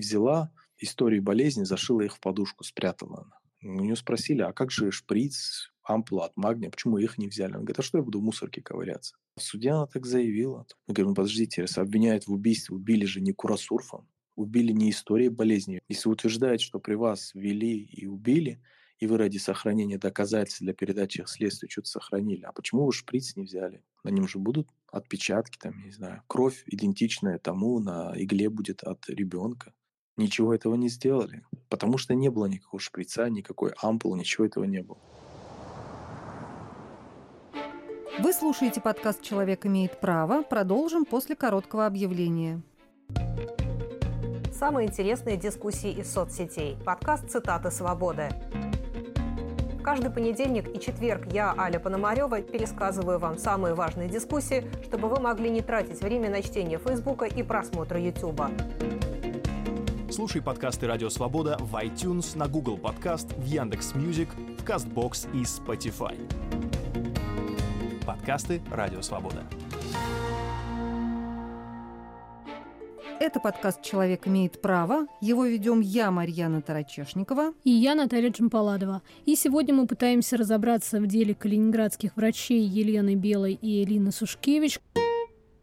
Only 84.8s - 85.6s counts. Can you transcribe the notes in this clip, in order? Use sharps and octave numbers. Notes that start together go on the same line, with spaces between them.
A#4